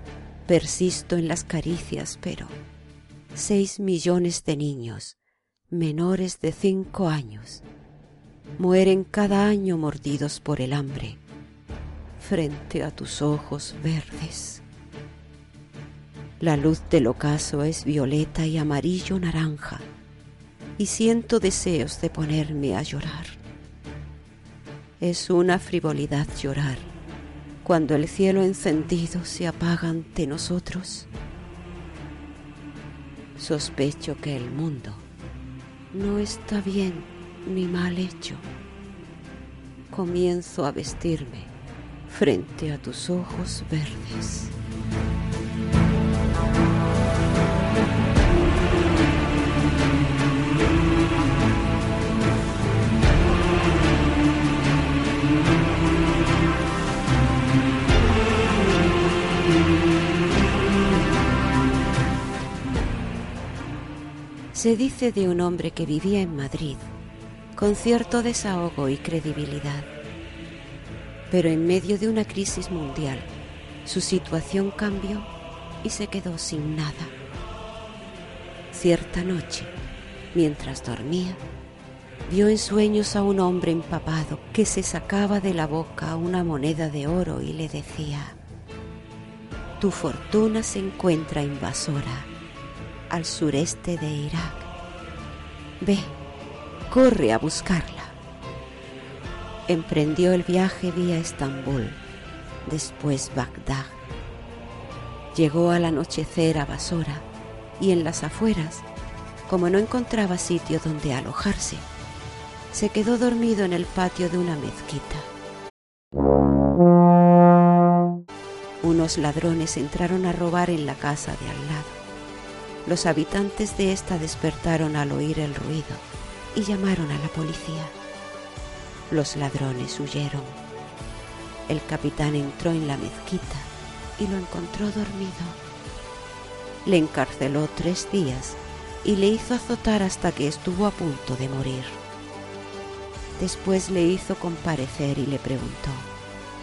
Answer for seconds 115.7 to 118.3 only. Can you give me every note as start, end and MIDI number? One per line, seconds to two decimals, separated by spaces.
116.15 116.73 37
116.77 118.16 53